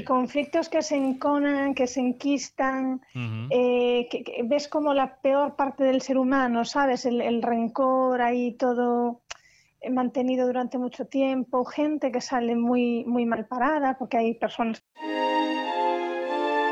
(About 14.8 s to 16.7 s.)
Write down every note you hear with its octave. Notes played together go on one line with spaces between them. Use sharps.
C4 D#4 G#4 A#5
C4 F4 G#4 A5
G#5
D4 F4 A4 A5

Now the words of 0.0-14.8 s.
Y conflictos que se enconan, que se enquistan, eh, que, que ves como la peor parte del ser humano, ¿sabes? El, el rencor ahí todo eh, mantenido durante mucho tiempo, gente que sale muy, muy mal parada, porque hay personas